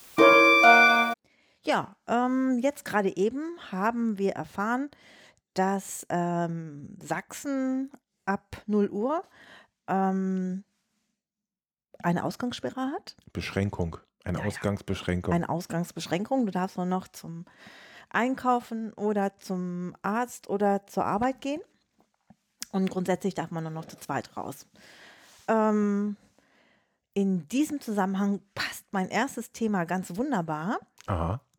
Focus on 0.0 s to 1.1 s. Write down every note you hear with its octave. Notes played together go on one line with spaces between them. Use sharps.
D#4 E4 A#4 C5 C#5 D6
A#3 D#5 F5 F#5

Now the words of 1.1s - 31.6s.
Ja, ähm, jetzt gerade eben haben wir erfahren, dass ähm, Sachsen ab 0 Uhr ähm, eine Ausgangssperre hat. Beschränkung, eine Ja, ja. Ausgangsbeschränkung. Eine Ausgangsbeschränkung. Du darfst nur noch zum Einkaufen oder zum Arzt oder zur Arbeit gehen. Und grundsätzlich darf man nur noch zu zweit raus. Ähm, in diesem Zusammenhang passt mein erstes Thema ganz wunderbar, Aha.